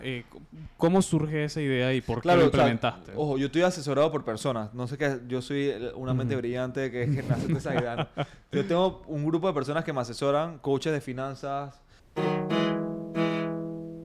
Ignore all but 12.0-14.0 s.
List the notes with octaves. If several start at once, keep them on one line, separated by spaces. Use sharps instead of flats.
D#3 F#3
E3 G#3
E3 G#3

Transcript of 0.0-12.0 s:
eh, ¿Cómo surge esa idea y por qué lo o sea, implementaste? ojo, yo estoy asesorado por personas. No sé qué, yo soy una mente Ujú. brillante que, que nace de esa idea. ¿no? Yo tengo un grupo de personas que me asesoran, coaches de finanzas,